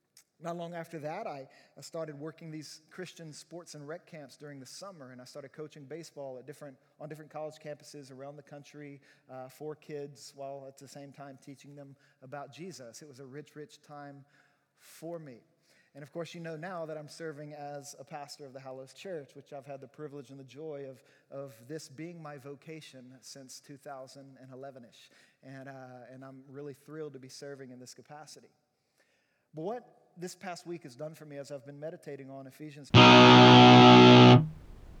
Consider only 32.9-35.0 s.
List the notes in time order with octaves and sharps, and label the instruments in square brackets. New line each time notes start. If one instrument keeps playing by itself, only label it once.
[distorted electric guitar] B2 D#4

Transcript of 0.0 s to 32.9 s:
Not long after that, I, I started working these Christian sports and rec camps during the summer, and I started coaching baseball at different, on different college campuses around the country uh, for kids while at the same time teaching them about Jesus. It was a rich, rich time for me. And of course, you know now that I'm serving as a pastor of the Hallows Church, which I've had the privilege and the joy of, of this being my vocation since 2011 ish. And, uh, and I'm really thrilled to be serving in this capacity. But what this past week has done for me as I've been meditating on Ephesians